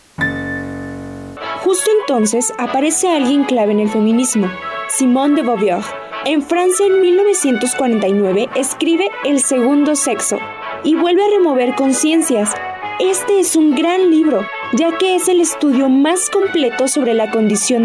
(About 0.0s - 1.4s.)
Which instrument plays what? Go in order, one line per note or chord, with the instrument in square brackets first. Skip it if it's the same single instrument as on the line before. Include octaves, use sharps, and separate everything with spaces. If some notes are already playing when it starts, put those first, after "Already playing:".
[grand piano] F#1 A6